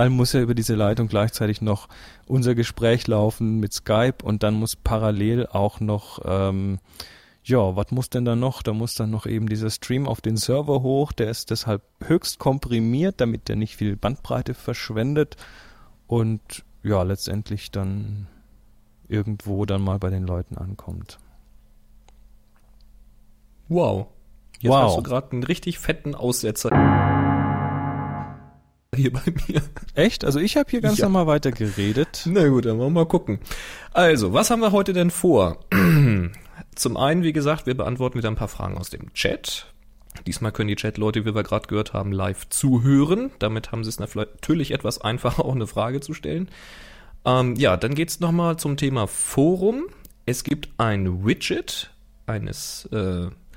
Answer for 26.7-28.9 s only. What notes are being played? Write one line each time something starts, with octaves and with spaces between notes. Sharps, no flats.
G1 C#2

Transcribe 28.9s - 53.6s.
hier bei mir. Echt? Also ich habe hier ganz Ja. normal weiter geredet. Na gut, dann wollen wir mal gucken. Also, was haben wir heute denn vor? Zum einen, wie gesagt, wir beantworten wieder ein paar Fragen aus dem Chat. Diesmal können die Chat-Leute, wie wir gerade gehört haben, live zuhören. Damit haben sie es natürlich etwas einfacher, auch eine Frage zu stellen. Ähm, ja, dann geht's noch nochmal zum Thema Forum. Es gibt ein Widget eines äh,